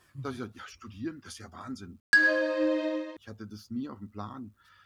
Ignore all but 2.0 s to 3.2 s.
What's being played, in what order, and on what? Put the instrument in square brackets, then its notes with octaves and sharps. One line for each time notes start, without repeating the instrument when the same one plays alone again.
[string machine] D#4 C5 D#5 [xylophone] G#6